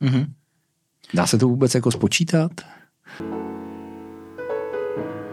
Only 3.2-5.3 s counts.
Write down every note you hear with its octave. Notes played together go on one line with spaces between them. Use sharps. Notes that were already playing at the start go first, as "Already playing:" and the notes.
Already playing: F#2 E3 A3
F#4 A4
B4
A4 C#5
G#4 B4
A1 G#2 G#3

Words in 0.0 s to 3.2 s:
Mm-hmm. Dá se to vůbec jako spočítat?